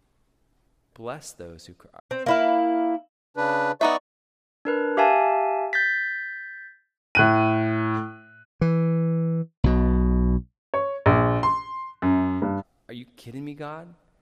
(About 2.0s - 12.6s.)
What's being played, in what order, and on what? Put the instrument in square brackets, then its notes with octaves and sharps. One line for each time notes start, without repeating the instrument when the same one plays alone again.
[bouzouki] C4
A#3 E4 F5
[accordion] C#3 D4 B4
[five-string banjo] B3 D#4 E5 [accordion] D5 C#6
[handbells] D4 A#4 B4
G4 E5 F5 G#5 A5
G6 A6 B6
[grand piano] A2 F#6 D#7
[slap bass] E3
B1 B2
[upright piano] C#5
A#1
C6
F#2
G2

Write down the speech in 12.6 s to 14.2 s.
Are you kidding me, God?